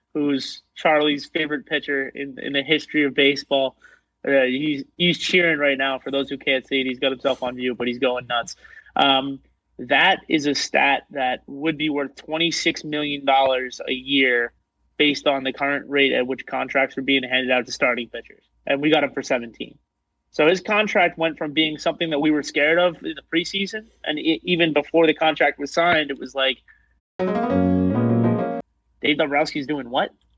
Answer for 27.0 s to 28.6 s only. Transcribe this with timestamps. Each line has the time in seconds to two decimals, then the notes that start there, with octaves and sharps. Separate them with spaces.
27.19 F#3
27.27 G#3
27.35 A#3
27.43 B3
27.50 F#2 A#3 C#4
27.90 C#4
27.94 A#2 G#3 B3
28.09 F#3 A#3
28.24 F3 G#3
28.38 A#3 C#4